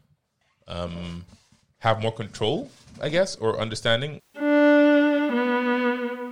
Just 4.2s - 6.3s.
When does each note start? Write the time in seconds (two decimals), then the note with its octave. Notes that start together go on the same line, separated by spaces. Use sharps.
4.39 D4
5.32 B3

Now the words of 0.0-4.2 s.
um have more control, I guess, or understanding.